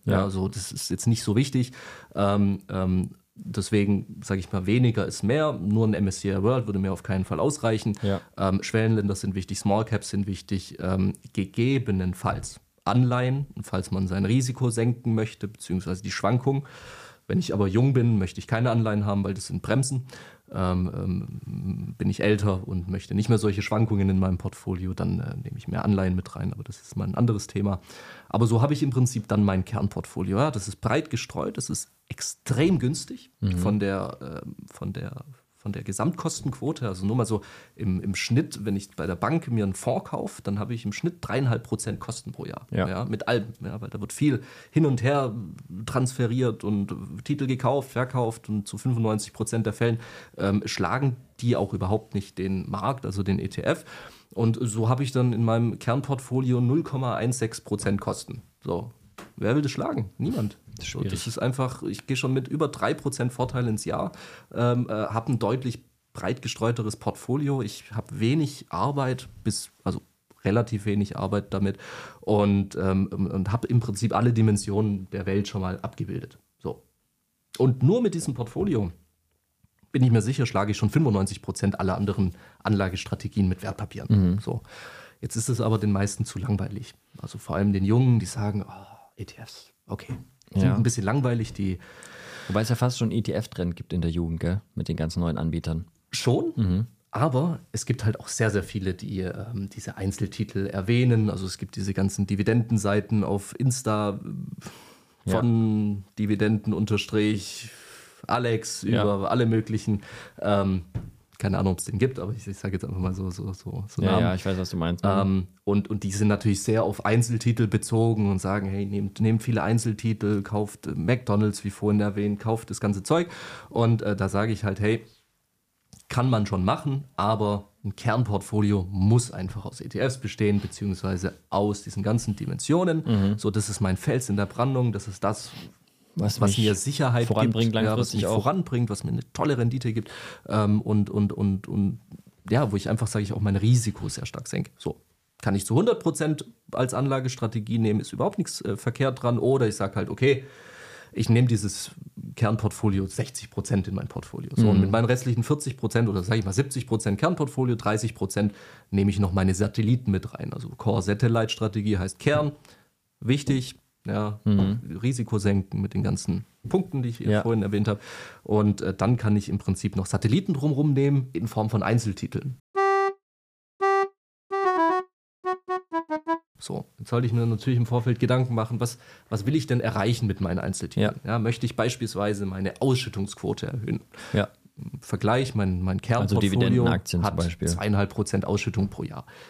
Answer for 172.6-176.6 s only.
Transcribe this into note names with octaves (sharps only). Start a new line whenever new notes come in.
G4
G4
G4
F#4
E4
F#4
F#4
F#4
E4
D#4
E4